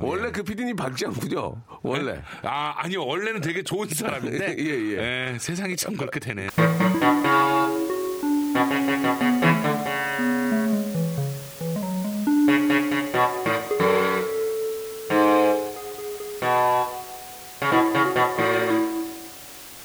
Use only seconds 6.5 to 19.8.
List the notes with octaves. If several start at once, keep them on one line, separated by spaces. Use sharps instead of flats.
A2 E3
A2 F#3
E4
B2 D4
C#3 E4
F#4
D4
B2 C#4
C#3
C#3
B2
C#3 B3
C#3 E3
A3
D3
C#3
B3
A3
G#3
E3
C#3
E3
G#3
F#3
G#3
D4
C#3
C#3
C#3
B2 F#4
A2
G#4
F#2 A4
G#2
G#4
G#4
G#4
B2
C#3
B2 E4
C#3
F#4
B2
A2 F#4
F#4
E4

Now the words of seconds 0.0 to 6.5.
원래 예. 그 PD님 밝지 않군요. 원래. 아, 아니요. 원래는 되게 좋은 사람인데. 예, 예. 세상이 참 그렇게 되네요.